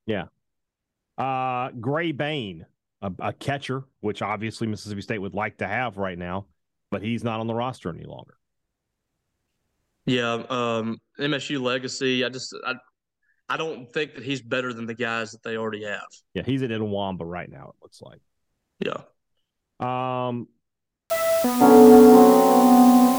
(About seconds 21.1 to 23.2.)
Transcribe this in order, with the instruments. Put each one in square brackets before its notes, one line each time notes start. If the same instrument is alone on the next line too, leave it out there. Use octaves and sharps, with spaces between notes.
[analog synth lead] E5
B3
[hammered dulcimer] D3 F#3 C#4
F#3 C4 F#4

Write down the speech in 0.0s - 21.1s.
Yeah. Uh, Gray Bain, a, a catcher, which obviously Mississippi State would like to have right now, but he's not on the roster any longer. Yeah, um, MSU legacy. I just I, I don't think that he's better than the guys that they already have. Yeah, he's at Itawamba right now. It looks like. Yeah. Um,